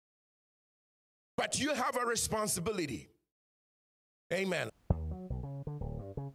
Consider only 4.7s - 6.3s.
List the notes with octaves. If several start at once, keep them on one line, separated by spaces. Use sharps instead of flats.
D#2
F#3
B1
C#3
D3
D1
G2
C#3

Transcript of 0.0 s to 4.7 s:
But you have a responsibility. Amen.